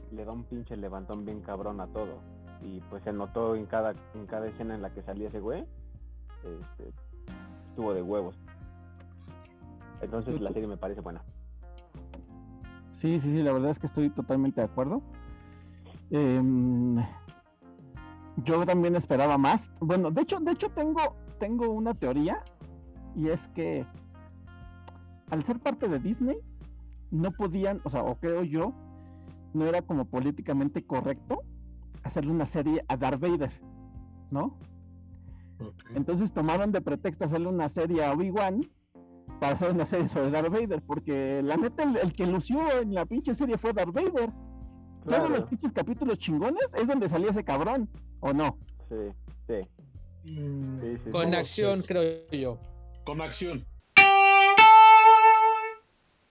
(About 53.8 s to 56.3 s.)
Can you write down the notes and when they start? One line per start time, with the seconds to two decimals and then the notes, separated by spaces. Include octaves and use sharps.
53.98 G4
54.58 A4